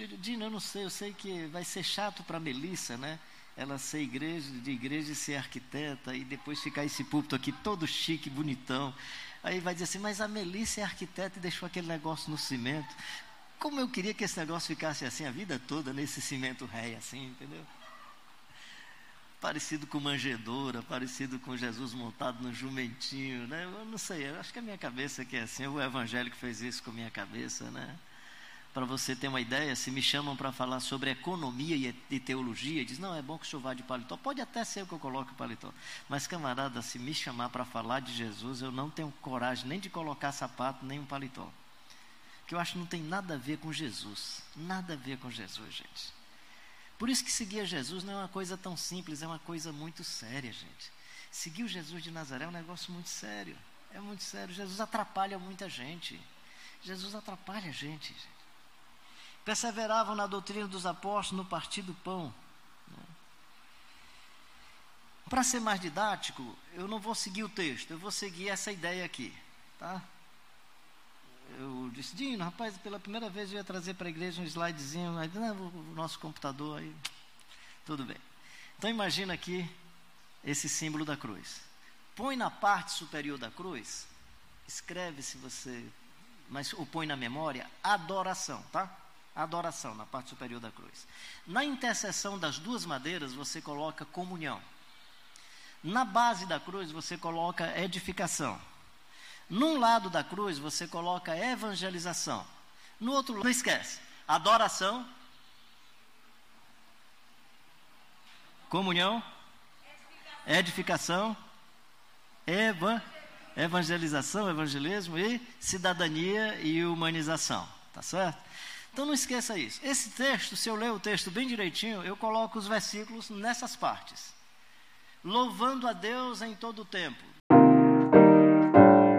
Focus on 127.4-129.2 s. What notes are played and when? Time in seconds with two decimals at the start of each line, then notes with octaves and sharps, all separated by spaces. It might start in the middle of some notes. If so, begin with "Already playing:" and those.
127.50 C3 D#3 A#3 F4
128.13 D#3 G3 A#3 D#4
128.74 A2 G3 D4 F4